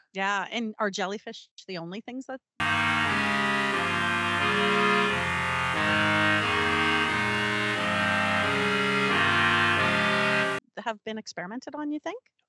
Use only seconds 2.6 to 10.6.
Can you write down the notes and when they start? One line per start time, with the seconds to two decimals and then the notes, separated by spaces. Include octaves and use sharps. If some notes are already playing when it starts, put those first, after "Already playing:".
Already playing: G2 D#3 A#3 D#4
3.04 C#3 G#3 C#4 G4
3.71 G2 F3 A#3 F4
4.38 C#3 G3 A#3 F4 G#4
5.06 F2 C3 F3
5.73 G#2 D#3 G#3 D#4
6.40 F2 D#3 A#3 D#4 G#4
7.07 A#2 G#3 D#4 G#4
7.73 G2 F3 G#3 C4
8.41 C3 G3 C#4 G#4
9.08 G2 D#3 A#3 F4
9.75 C3 F3 G#3 C#4 G4